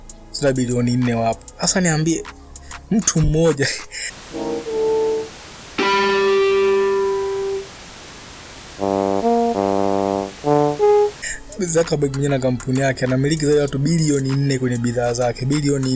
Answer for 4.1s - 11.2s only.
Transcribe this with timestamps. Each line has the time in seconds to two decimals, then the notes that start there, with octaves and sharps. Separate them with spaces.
4.31 D#3 A3 C#4 E4 A#4
4.67 D2 D#4 A4
5.80 G4 B5
8.80 G2
9.22 A#3
9.55 G2
10.45 D3
10.80 G#4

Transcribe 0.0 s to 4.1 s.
sasa bilioni nne wapo. Sasa niambie mtu mmoja